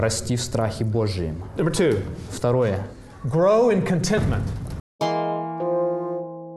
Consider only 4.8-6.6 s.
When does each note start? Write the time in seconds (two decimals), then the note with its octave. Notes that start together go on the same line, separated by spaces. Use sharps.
5.01 E3 G#3 A#3 C6
5.60 F3 C5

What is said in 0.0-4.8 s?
расти в страхе Божием. Number two, Второе, grow in contentment.